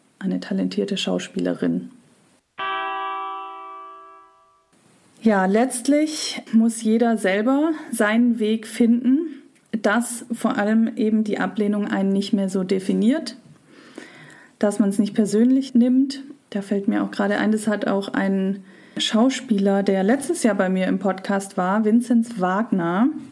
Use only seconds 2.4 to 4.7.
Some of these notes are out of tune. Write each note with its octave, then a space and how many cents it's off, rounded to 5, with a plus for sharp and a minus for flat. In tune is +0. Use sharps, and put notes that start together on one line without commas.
E4 +0 G4 -20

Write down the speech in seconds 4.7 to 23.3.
Ja, letztlich muss jeder selber seinen Weg finden, dass vor allem eben die Ablehnung einen nicht mehr so definiert, dass man es nicht persönlich nimmt. Da fällt mir auch gerade ein, das hat auch ein Schauspieler, der letztes Jahr bei mir im Podcast war, Vinzenz Wagner,